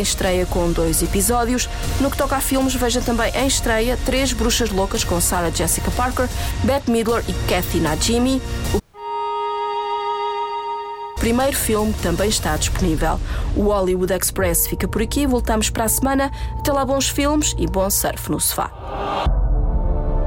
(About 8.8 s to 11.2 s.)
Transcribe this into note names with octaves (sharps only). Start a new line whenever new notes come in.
G#4 A#5